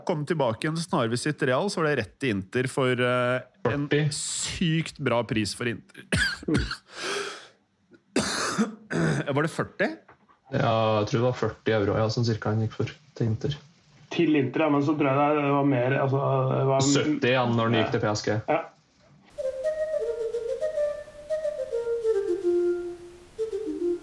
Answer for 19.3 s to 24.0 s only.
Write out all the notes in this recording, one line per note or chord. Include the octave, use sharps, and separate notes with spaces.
D5
C5
D#5
D#5
D5
A4
A#4
A4
A#4
C5
D#5
D5
D#5
D5
C5
A#4
A4
G4
F4
F4
A4
G4
D#4
F4